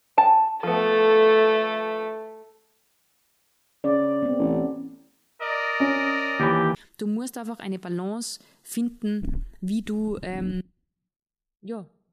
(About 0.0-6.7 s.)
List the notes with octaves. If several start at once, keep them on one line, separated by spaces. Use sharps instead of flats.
G5 A5
F3 A3 B3 A4
C#3 D5
B3 C4
A1
A#4 D5 D#5
C#4
D#2 E3 G4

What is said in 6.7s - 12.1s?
Du musst einfach eine Balance finden, wie du, ähm, ja,